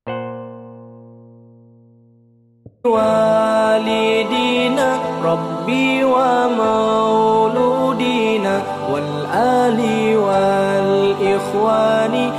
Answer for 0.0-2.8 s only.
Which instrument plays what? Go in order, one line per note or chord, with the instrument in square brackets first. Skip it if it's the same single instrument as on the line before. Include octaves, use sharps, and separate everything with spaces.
[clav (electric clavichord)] A#2 C5 F#5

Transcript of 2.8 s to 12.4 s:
والدينا ربي ومولودينا. والآل والإخوان